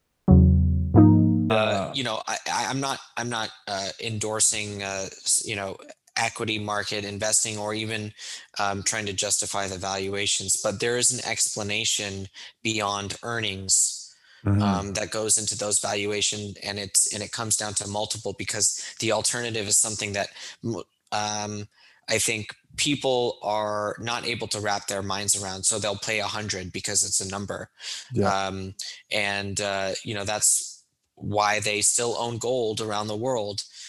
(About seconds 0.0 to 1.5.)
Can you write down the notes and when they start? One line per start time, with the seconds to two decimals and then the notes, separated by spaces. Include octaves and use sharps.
0.28 E2 C#3 F#3
0.94 G#2 F3 A#3 D#4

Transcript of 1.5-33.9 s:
Uh, you know, I, I'm not I'm not uh, endorsing uh, you know equity market investing or even um, trying to justify the valuations, but there is an explanation beyond earnings mm-hmm. um, that goes into those valuation, and it's and it comes down to multiple because the alternative is something that um, I think people are not able to wrap their minds around so they'll play a hundred because it's a number yeah. um, and uh, you know that's why they still own gold around the world